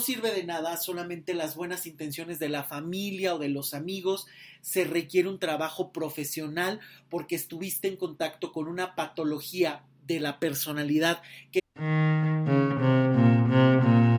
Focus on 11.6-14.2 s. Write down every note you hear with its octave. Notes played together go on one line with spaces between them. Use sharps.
D#3
C#3
C3
A#2
C3
A#2